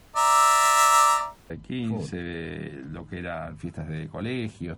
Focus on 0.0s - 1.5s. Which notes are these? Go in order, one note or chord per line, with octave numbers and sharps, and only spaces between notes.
D5 E5 A#5